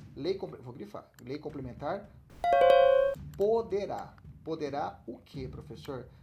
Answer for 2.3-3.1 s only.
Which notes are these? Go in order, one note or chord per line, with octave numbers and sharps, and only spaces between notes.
F5
C#5
C5
C#5